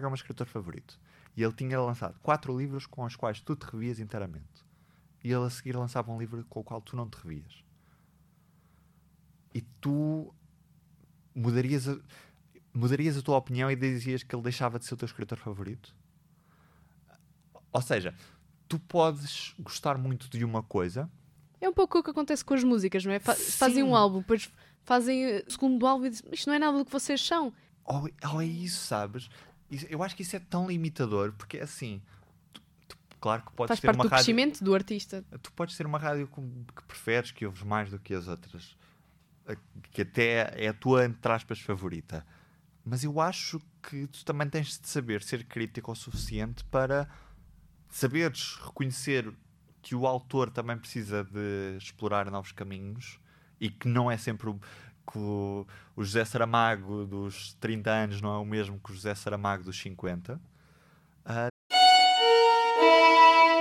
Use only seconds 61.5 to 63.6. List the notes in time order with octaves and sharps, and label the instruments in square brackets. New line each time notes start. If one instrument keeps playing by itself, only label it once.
[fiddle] F#5
A#4
E4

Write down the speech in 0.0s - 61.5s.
é o meu escritor favorito e ele tinha lançado quatro livros com os quais tu te revias inteiramente e ele a seguir lançava um livro com o qual tu não te revias e tu mudarias a, mudarias a tua opinião e dizias que ele deixava de ser o teu escritor favorito? Ou seja, tu podes gostar muito de uma coisa É um pouco o que acontece com as músicas, não é? Fa- fazem Sim. um álbum, depois fazem eh, o segundo álbum e dizem, isto não é nada do que vocês são. Ou, ou é isso, sabes? Eu acho que isso é tão limitador, porque é assim. tu- tu- claro que podes Faz ter parte uma do rádio. crescimento do artista. Tu podes ter uma rádio que preferes, que ouves mais do que as outras, que até é a tua, entre aspas, favorita. Mas eu acho que tu também tens de saber ser crítico o suficiente para saberes reconhecer que o autor também precisa de explorar novos caminhos e que não é sempre o, que o, o José Saramago dos 30 anos não é o mesmo que o José Saramago dos 50. Ah,